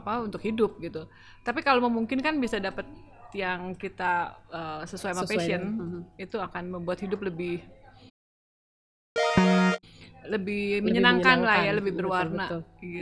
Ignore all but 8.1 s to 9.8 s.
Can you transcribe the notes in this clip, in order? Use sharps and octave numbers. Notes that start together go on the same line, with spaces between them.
A#4 D#5 F5
F#3